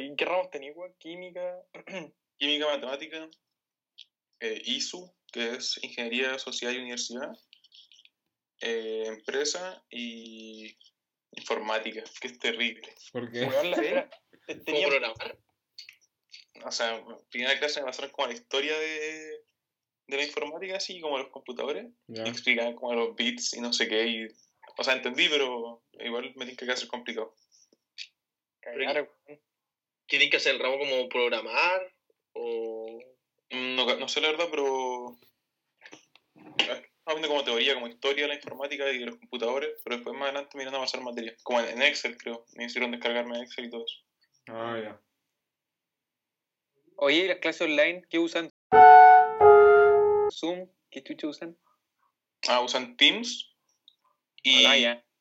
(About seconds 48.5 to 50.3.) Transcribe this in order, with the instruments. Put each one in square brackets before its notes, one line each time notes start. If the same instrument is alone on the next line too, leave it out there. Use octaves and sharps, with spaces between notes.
[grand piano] A4 A5 [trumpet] F#5
[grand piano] G#4 G#5 [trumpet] F5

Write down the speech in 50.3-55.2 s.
¿Zoom? ¿Qué chucha usan? Ah, usan Teams y Ah, ya.